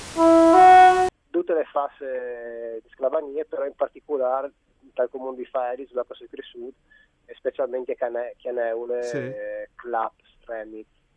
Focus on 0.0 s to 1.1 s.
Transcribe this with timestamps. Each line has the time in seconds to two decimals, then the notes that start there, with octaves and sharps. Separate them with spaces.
0.18 E4
0.54 F#4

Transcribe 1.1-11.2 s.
tutte le fasi di sclavanie, però in particolare dal comune di Faeris, sulla costa del Sud, e specialmente Chianeule, Sì. eh, Clap, Stremit,